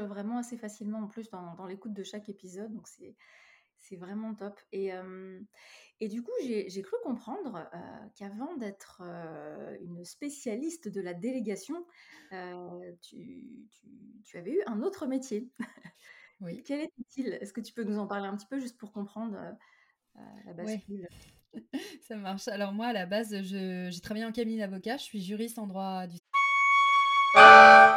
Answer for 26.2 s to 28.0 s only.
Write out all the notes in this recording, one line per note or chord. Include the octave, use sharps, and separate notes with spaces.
C#6
A3 D5 G5 D6 D#6 F#6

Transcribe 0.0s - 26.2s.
vraiment assez facilement en plus dans, dans l'écoute de chaque épisode. Donc c'est c'est vraiment top. Et, et du coup, j'ai cru comprendre qu'avant d'être une spécialiste de la délégation, tu, tu, avais eu un autre métier. Oui. Quel était-il? Est-ce que tu peux nous en parler un petit peu juste pour comprendre la bascule? Ça marche. Alors moi, à la base, j'ai travaillé en cabinet d'avocat. Je suis juriste en droit du